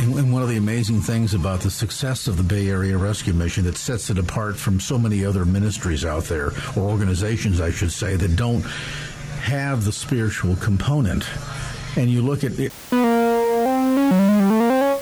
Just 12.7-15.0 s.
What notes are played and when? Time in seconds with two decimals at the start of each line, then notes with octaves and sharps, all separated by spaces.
12.92 B3
13.04 A#3
13.66 C4
13.97 C#4
14.11 F#3
14.19 G3
14.29 G#3
14.40 G3
14.50 A3
14.60 A#3
14.70 C4
14.81 C#4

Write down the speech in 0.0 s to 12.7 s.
And, one of the amazing things about the success of the Bay Area Rescue Mission that sets it apart from so many other ministries out there or organizations I should say that don't have the spiritual component and you look at,